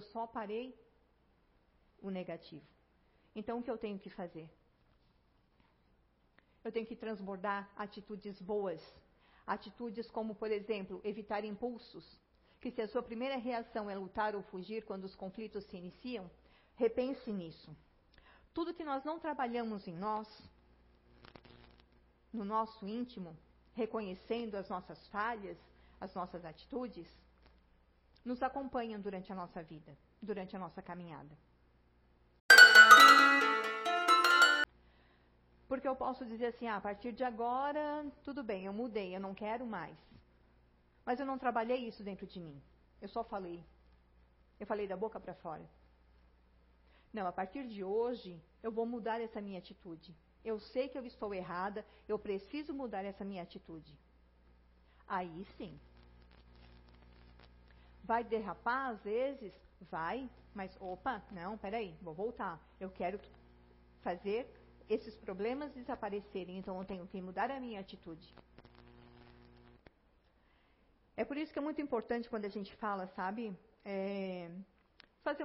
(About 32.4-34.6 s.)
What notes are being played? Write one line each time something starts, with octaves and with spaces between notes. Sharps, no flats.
A3 G6
F#6
A3 F#6
D#6
C#4 E6
F6
C#4
A3
A3
F4
F4 E6
F6
D4
F#6